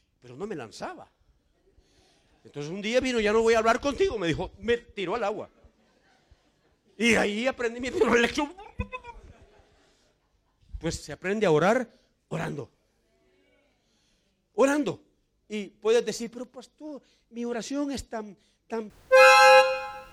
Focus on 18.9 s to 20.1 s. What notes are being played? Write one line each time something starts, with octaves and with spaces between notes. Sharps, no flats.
C5 G#5 E6 F6